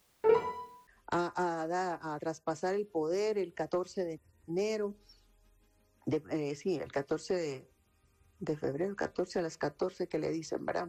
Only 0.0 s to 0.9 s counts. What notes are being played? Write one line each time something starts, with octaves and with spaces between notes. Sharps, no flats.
A4
A#4
B5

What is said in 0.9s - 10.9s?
a, traspasar el poder el 14 de enero, de, eh, sí, el 14 de, de febrero, 14 a las 14 que le dicen, ¿verdad?